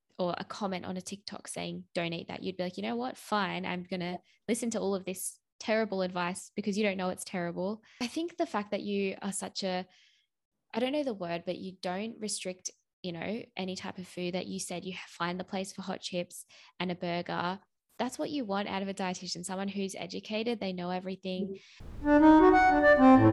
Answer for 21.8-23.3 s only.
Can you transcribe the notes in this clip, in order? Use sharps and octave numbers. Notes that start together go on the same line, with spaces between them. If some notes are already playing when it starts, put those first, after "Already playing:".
D4
D#4
F#4
F#5
D4
D5
C4
A2